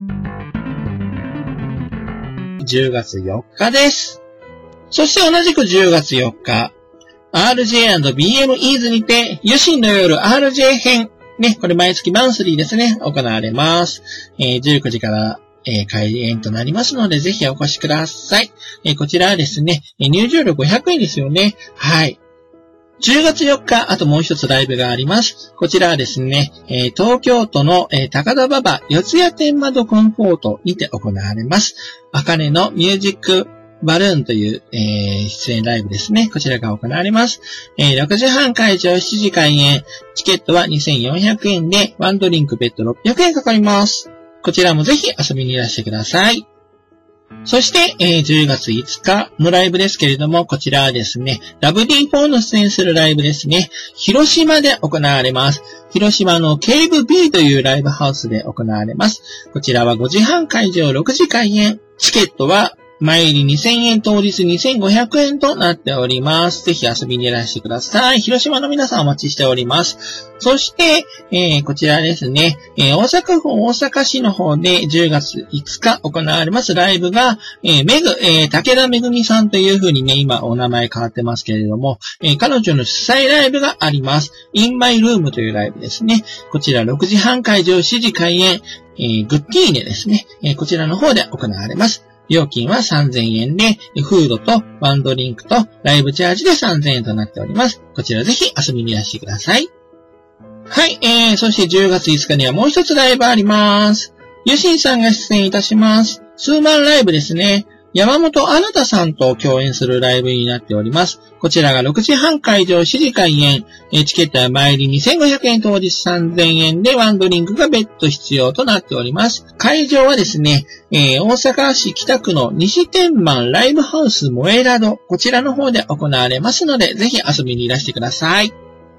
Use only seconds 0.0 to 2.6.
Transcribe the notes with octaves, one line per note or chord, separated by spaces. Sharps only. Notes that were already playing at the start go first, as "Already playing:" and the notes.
Already playing: G3
G1
G1
D3
A1 A3
C4
D3
A3
G2 G3
A1 G3
C4
A1
C4
D3 D4
E1 C4
A3
C3
A3
E2 B3
E1 A3
E1
C3
F#3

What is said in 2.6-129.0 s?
10月4日です。そして同じく10月4日、RJ&BM イーズにて、ユシンの夜 RJ 編。ね、これ毎月マンスリーですね、行われます。えー19時から、えー開演となりますので、ぜひお越しください。えーこちらはですね、入場料500円ですよね。はい。10月4日、あともう一つライブがあります。こちらはですね、えー東京都の、えー高田馬場四谷天窓コンフォートにて行われます。あかねのミュージックバルーンという、えー出演ライブですね。こちらが行われます。え6時半会場、7時開演。チケットは2400円で、ワンドリンク別途600円かかります。こちらもぜひ遊びにいらしてください。そして、えー10月5日のライブですけれども、こちらはですね、WD4 の出演するライブですね、広島で行われます。広島のケイブ B というライブハウスで行われます。こちらは5時半会場、6時開演。チケットは前売り2000円、当日2500円となっております。ぜひ遊びにいらしてください。広島の皆さんお待ちしております。そして、えーこちらですね、えー大阪府大阪市の方で10月5日行われますライブが、えーめぐ、えー武田めぐみさんという風にね、今お名前変わってますけれども、えー彼女の主催ライブがあります。In My Room というライブですね。こちら6時半会場、7時開演、えーグッティーネですね。えーこちらの方で行われます。料金は3000円で、フードとワンドリンクとライブチャージで3000円となっております。こちらぜひ遊びにいらしてください。はい、えー、そして10月5日にはもう一つライブあります。ユシンさんが出演いたします。ツーマンライブですね。山本あなたさんと共演するライブになっております。こちらが6時半会場、7時開演。チケットは前売り2500円、当日3000円でワンドリンクが別途必要となっております。会場はですね、えー大阪市北区の西天満ライブハウス萌えラド、こちらの方で行われますので、ぜひ遊びにいらしてください。